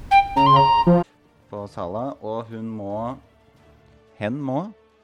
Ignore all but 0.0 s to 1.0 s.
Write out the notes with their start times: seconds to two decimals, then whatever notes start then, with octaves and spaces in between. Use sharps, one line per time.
0.11 G5
0.36 C#3 A#5
0.46 C6
0.56 A#5
0.87 F3